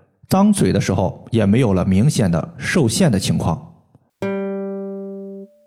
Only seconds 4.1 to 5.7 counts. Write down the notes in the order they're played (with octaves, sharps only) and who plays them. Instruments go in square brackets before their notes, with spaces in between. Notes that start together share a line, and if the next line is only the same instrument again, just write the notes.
[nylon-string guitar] G3